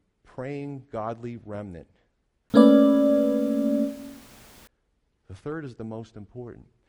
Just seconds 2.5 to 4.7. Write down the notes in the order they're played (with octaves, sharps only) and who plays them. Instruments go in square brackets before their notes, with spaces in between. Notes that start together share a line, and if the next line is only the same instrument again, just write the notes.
[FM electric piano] A3 A#3 C#4 B4 D5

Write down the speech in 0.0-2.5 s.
praying godly remnant.